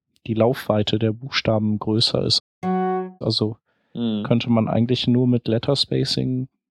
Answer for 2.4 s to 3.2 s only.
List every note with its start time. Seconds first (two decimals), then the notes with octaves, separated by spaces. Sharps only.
2.63 F#3 F#4